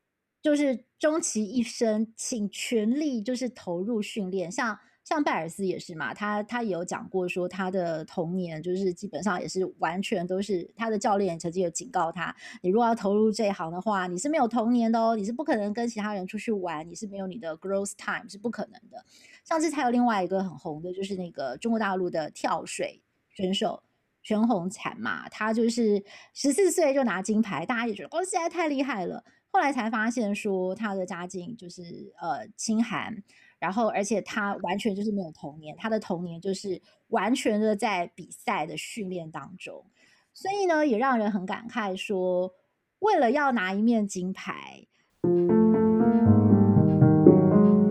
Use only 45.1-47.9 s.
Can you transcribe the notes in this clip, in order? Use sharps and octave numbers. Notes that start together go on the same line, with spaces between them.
F3
A3
A3
A#3
G#2
G3
D#3
D#3
F#3
G#3